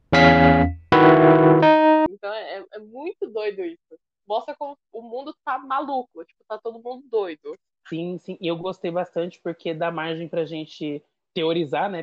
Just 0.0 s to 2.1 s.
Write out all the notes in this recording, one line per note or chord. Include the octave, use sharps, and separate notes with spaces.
E2 C#4 F5 B6
D#3 E4 F#4 B4 E5
D#4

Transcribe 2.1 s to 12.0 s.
Então, é, é muito doido isso. Mostra como o mundo tá maluco, tipo, tá todo mundo doido. Sim, sim. E eu gostei bastante porque dá margem pra gente teorizar, né?